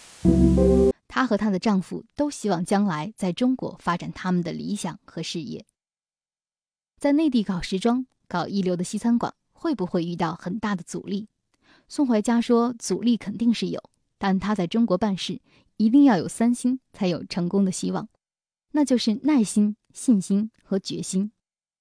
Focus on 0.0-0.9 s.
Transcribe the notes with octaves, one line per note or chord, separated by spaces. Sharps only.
C#2 F#3 B3 E4
B3 G4 C5